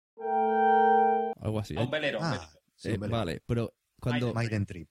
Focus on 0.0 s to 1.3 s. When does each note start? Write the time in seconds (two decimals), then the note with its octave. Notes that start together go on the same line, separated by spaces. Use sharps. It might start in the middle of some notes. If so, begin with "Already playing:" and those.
0.20 A3 A#4 G5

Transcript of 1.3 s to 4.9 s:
Algo así. A un velero. un Ah, velero. sí, Eh, vale. vale, pero cuando, Maiden Trip.